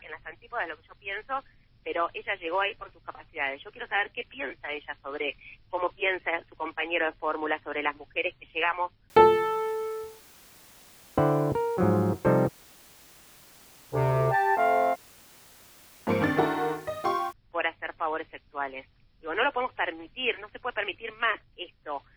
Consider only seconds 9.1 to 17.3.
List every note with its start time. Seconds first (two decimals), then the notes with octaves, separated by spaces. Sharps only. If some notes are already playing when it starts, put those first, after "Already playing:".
9.16 A4
11.18 D3 E4 C5 D5 F#5 G5
11.55 A#4
11.78 G#2 F3 F#3
12.25 C3 F3 G3 C4 D#4 A4
13.93 D2 C3
14.31 G4 A5
14.57 F2 A3 C4 F5
16.07 G#2 F3 A#3 C5 C#7 D7
16.21 C2 D#3 D4 A6
16.37 D#3 D4 E4 F#4 A4 A#4
16.87 D#5
17.04 F4 G4 C6 C#6